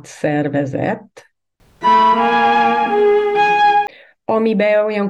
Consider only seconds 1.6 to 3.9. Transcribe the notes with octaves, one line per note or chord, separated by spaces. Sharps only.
A3 B5
A#3 G#5
G#4
G#5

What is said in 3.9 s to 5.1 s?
amiben olyan